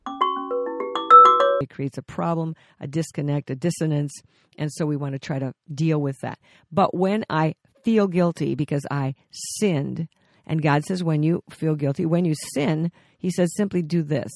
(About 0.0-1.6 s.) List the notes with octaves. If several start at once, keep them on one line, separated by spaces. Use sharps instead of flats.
C#4 D6
F#4 C#6
C#4
B4
E4
G4
E4 D6
B4 E6
F#4 D6
C#5 D6